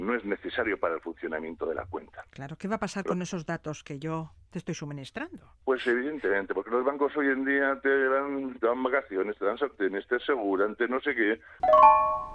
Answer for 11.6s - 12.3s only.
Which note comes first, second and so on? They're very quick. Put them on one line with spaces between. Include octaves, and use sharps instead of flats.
F#5 D#5 C#6 C6 A5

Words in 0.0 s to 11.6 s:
No es necesario para el funcionamiento de la cuenta. Claro, ¿qué va a pasar con esos datos que yo te estoy suministrando? Pues evidentemente, porque los bancos hoy en día te dan, te dan vacaciones, te dan sartenes, te aseguran, te no sé qué,